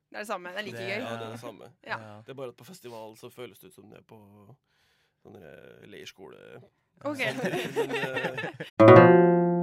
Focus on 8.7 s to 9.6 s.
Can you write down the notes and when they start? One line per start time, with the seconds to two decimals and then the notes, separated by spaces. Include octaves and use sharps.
8.80 A2
8.88 B2
8.96 F3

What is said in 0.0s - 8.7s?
Det er det samme. Det er like Det- gøy. Ja, det er det samme. Ja. Det er bare at på festival så føles det ut som det er på sånn der leirskole. OK. sånn, eh,